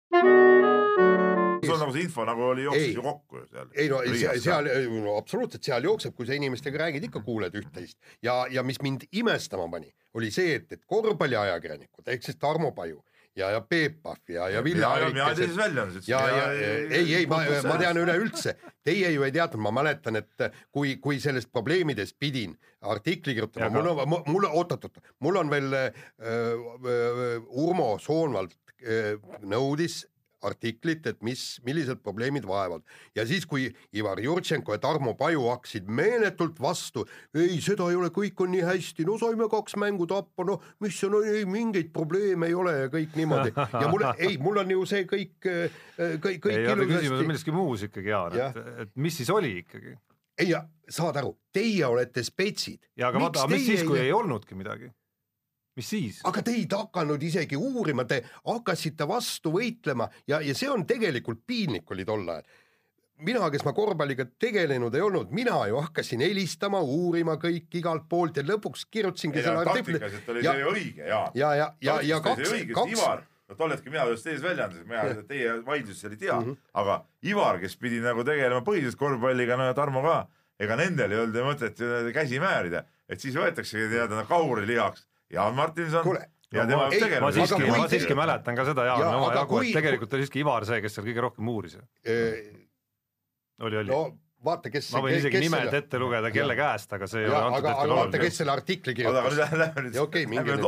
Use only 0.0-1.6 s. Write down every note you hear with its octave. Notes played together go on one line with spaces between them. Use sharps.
F4
D3 G#3 B3 F#4
G#4
D3 F#3 A3 F#4
F#4
F4